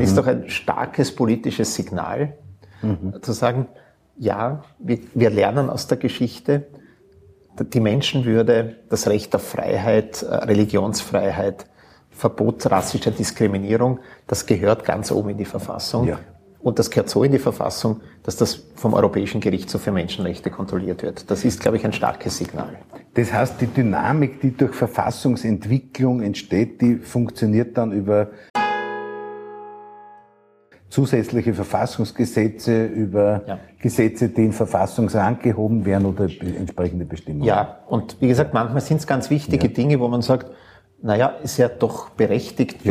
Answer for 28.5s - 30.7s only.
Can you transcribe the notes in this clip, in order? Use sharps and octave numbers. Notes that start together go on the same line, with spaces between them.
A#2 G#3 G#4 B4 G#5